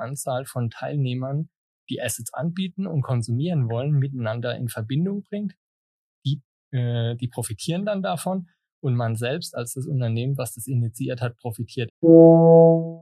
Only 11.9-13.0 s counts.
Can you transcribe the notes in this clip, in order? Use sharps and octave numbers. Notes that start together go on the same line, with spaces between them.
E3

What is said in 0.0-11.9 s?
Anzahl von Teilnehmern, die Assets anbieten und konsumieren wollen, miteinander in Verbindung bringt. Die, äh, die profitieren dann davon und man selbst als das Unternehmen, was das initiiert hat, profitiert